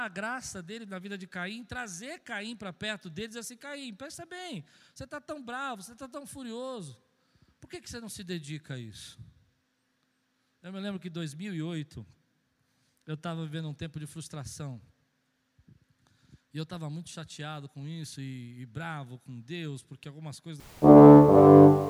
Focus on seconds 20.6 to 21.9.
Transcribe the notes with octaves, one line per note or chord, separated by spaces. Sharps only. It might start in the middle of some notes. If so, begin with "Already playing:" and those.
D2 D3
G2 D3